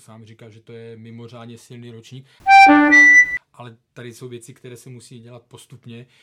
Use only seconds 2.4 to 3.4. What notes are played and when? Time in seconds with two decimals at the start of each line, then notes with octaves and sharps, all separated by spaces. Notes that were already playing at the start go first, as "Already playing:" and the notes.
2.47 G5
2.68 D4
2.91 B6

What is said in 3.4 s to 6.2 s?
ale tady jsou věci, které se musí dělat postupně,